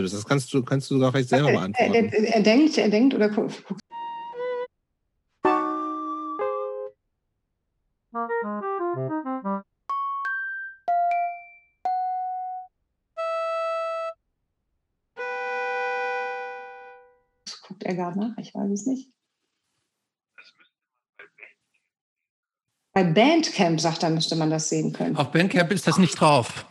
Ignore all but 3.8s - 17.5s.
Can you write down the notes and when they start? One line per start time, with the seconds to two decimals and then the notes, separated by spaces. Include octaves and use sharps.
3.92 A#5
4.35 B4
5.45 D#4 F#4 A5 C#6 D6
6.39 G#4 C5
8.15 A#3
8.29 A#4
8.43 G#3
8.61 G4
8.80 F4
8.95 C3
9.09 D#4
9.25 C4
9.44 G3
9.90 C#6
10.25 G6
10.88 F5
11.11 D7
11.85 F#5
13.18 E5
15.18 B4 G5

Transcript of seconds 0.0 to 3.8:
bist? Das kannst du, kannst du sogar vielleicht selber beantworten. Er, er, er denkt, er denkt, oder guckt,